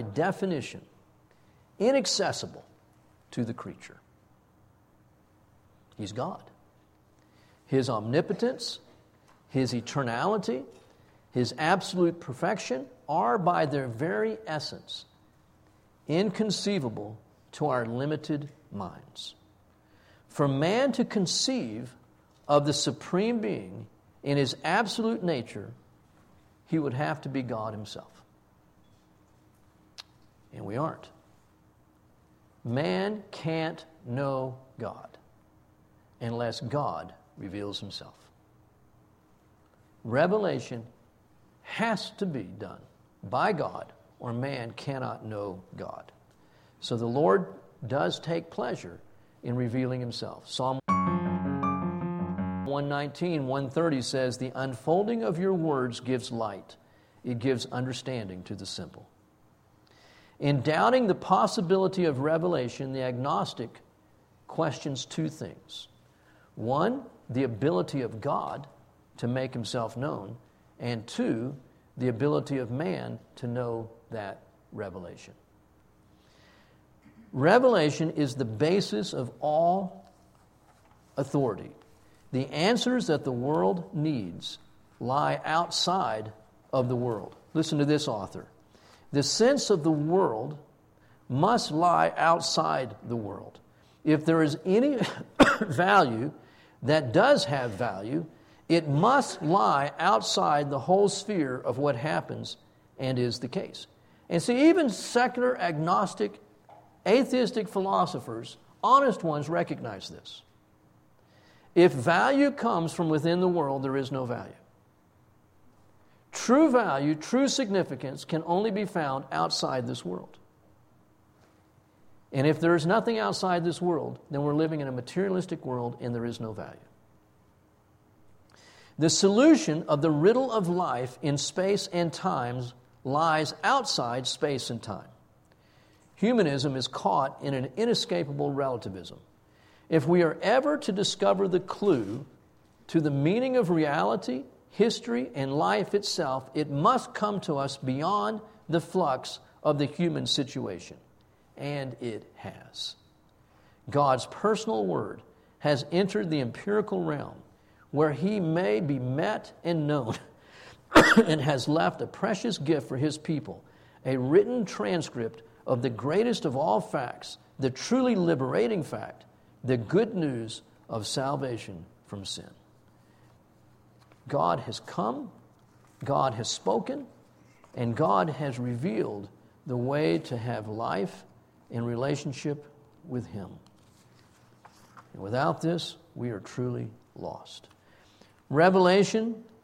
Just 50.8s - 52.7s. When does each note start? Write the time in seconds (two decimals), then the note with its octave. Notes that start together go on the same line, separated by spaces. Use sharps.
50.88 F#2 C#6
51.07 F3
51.25 F#2
51.45 C#3
51.63 F#2 D6
51.82 F3
52.01 F3
52.19 F#2
52.38 F#2